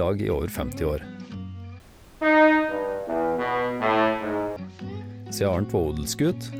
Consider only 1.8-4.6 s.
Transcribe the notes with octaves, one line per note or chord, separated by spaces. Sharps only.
D#4
G2
E2
B2
A2
G#2